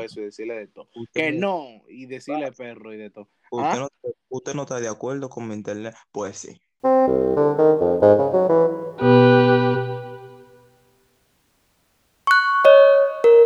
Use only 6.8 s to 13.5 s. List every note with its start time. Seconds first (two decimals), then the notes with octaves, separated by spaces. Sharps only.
6.84 C4
7.07 C2
7.37 D3
7.58 D#3
7.81 F2
8.02 G#2
8.19 C#3
8.33 F#3
8.49 E3
9.01 B2 B3 G4 B4
12.27 C#6 F#6
12.65 C#5 D#5
13.24 A#4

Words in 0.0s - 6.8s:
eso y decirle de todo. Que no, y decirle perro y de todo. usted ¿Ah? no, usted no está de acuerdo con mi internet, pues sí.